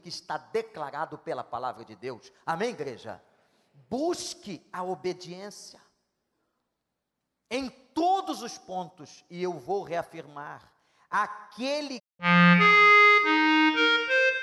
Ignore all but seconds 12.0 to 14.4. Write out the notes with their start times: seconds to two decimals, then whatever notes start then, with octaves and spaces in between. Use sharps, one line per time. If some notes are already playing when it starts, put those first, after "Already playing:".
12.22 F3
12.59 G#4
13.24 D#4
13.75 A#4
14.08 C5